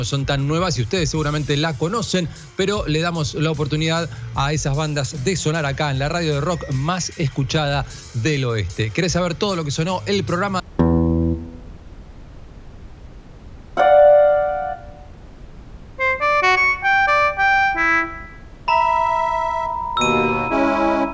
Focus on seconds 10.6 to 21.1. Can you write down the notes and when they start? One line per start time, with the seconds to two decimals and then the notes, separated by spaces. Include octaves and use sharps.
10.79 E2
13.77 D5 F5 F#5
16.00 C5
16.21 D5
16.43 F#4
16.57 C#6
16.84 G5
17.07 D5
17.39 G5
17.76 E4
18.68 E5 A#5 B5
19.97 D#2 B2 E6 D#7
20.50 G#3 C#4 E4